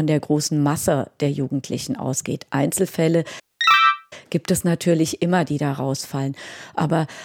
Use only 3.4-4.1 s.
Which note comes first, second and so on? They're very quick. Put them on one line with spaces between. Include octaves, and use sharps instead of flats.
A#6 B6 E6 D6 G6